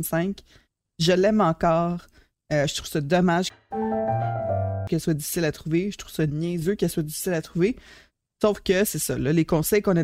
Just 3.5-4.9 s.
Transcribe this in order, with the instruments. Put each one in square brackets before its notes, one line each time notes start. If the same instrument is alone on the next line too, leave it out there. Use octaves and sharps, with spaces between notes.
[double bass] A3 [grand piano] G5
[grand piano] A5
E5 G5
[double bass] A#2 [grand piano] G5
[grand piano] F5
E5
[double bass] G2
[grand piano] D5 F5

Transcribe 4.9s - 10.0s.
qu'elle soit difficile à trouver. Je trouve ça niaiseux qu'elle soit difficile à trouver. Sauf que c'est ça, là, les conseils qu'on a